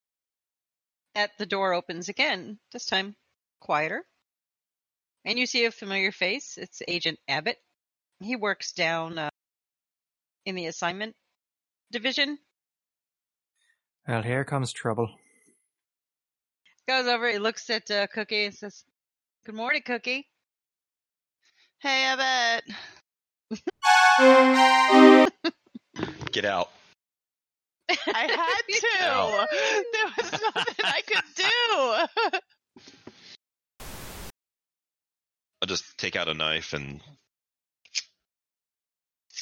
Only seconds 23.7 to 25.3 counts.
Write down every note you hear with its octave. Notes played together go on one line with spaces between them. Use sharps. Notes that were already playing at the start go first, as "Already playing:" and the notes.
F#5 G#5 A5 C#6 F#6
C4 C5
G5 A#5 C6
C4 D#4 G4 D#5